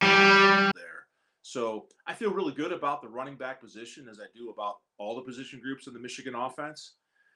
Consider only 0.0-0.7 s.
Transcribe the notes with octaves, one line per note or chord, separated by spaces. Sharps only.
G3